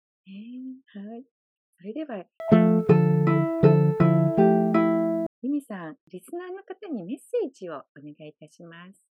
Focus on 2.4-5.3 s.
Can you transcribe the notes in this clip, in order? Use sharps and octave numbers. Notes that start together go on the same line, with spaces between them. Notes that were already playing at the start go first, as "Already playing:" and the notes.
Already playing: E5
F3 A3 A4
D3 F3 A4
E4
D3 F3 A4
D3 F3 E4
F3 A3 G4
E4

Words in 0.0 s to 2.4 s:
えー、はい。それでは、